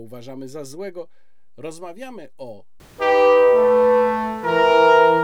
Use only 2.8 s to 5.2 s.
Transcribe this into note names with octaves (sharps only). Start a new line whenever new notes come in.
D#4 G4 B4
A3
E3 A#4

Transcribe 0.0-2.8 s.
uważamy za złego. Rozmawiamy o